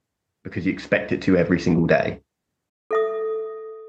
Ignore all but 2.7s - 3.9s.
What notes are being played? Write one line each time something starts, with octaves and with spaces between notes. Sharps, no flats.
A4 E5 D#6